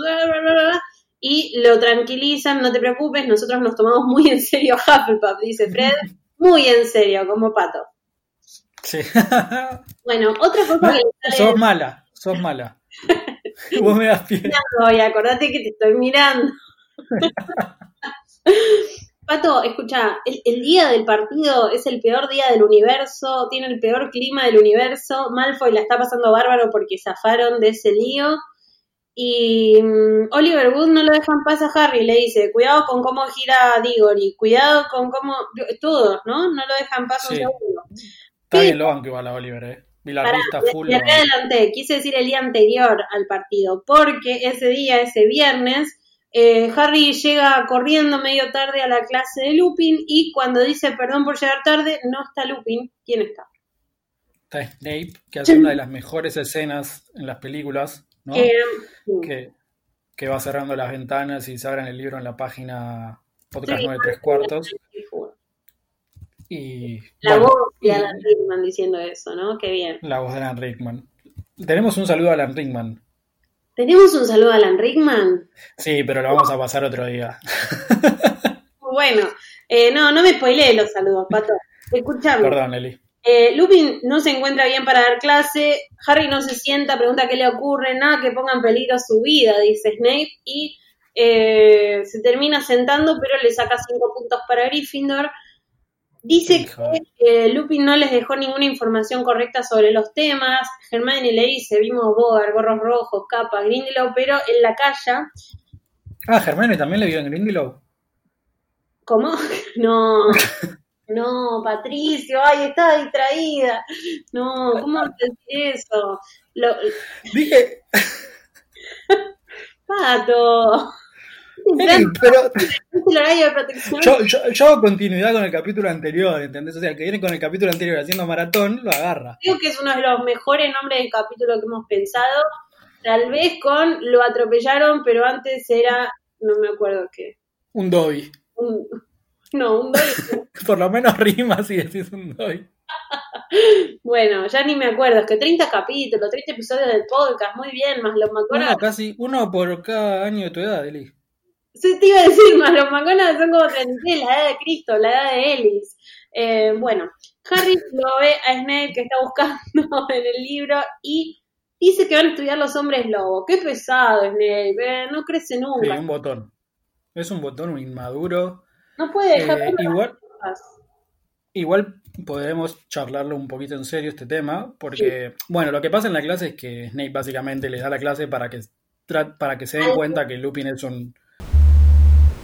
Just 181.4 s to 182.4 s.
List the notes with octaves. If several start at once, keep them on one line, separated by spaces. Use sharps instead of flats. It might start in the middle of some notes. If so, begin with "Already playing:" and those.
D2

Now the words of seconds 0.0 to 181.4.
bla, bla, bla, bla. Y lo tranquilizan, no te preocupes, nosotros nos tomamos muy en serio a Hufflepuff, dice Fred. Muy en serio, como pato. Sí. Bueno, otra cosa que sale sos mala, sos mala. Vos me das pie. Oye, acordate que te estoy mirando. Pato, escucha, el, el día del partido es el peor día del universo, tiene el peor clima del universo. Malfoy la está pasando bárbaro porque zafaron de ese lío. Y mm, Oliver Wood no lo deja en paz a Harry, le dice, cuidado con cómo gira Diggory, cuidado con cómo... Todos, ¿no? No lo dejan un Sí. segundo. Está bien lo banco igual a Oliver, ¿eh? Pará, full. adelanté, quise decir el día anterior al partido, porque ese día, ese viernes, eh, Harry llega corriendo medio tarde a la clase de Lupin y cuando dice perdón por llegar tarde, no está Lupin. ¿Quién está? Está Snape, que hace una de las mejores escenas en las películas, ¿no? Eh, que, que va cerrando las ventanas y se abren el libro en la página podcast Sí. 9 3 cuartos. Y La bueno, voz de Alan Rickman diciendo eso, ¿no? Qué bien. la voz de Alan Rickman. Tenemos un saludo a Alan Rickman. ¿Tenemos un saludo a Alan Rickman? Sí, pero lo vamos a pasar otro día. Bueno, eh, no, no me spoileé los saludos, Pato. Escuchame. Perdón, Eli. Eh, Lupin no se encuentra bien para dar clase, Harry no se sienta, pregunta qué le ocurre, nada que ponga en peligro su vida, dice Snape, y eh, se termina sentando, pero le saca cinco puntos para Gryffindor. Dice que eh, Lupin no les dejó ninguna información correcta sobre los temas. Hermione le dice, vimos Bogart, gorros rojos, capa, Grindelow, pero en la calle, Ah, Germán también le vio en Grindelow. ¿cómo? No, no, Patricio, ay, estaba distraída. No, ¿cómo decir eso? Lo, Dije, Pato. Pero Es el horario de protección. yo, yo, yo hago continuidad con el capítulo anterior, ¿entendés? O sea, el que viene con el capítulo anterior haciendo maratón, lo agarra. Creo que es uno de los mejores nombres del capítulo que hemos pensado. Tal vez con lo atropellaron, pero antes era, no me acuerdo qué. Un doy. Un, no, un doy. Por lo menos rima si decís un doy. Bueno, ya ni me acuerdo. Es que 30 capítulos, 30 episodios del podcast, muy bien, más los Uno McGonagall. casi, uno por cada año de tu edad, Eli. Sí, te iba a decir, más los son como 33, la edad de Cristo, la edad de Ellis. Eh, bueno, Harry lo ve a Snape que está buscando en el libro y dice que van a estudiar los hombres lobos. Qué pesado, Snape, eh, no crece Sí, nunca. un botón. Es un botón un inmaduro. No puede dejar Eh, ver las igual, igual podemos charlarlo un poquito en serio este tema, porque, bueno, lo que pasa en la clase es que Snape básicamente les da la clase para que, para que se den cuenta que Lupin es un